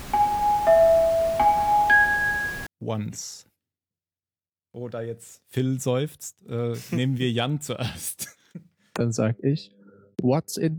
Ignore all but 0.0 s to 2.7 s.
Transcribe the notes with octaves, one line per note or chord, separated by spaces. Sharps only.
G#5
E5
G#5
G#6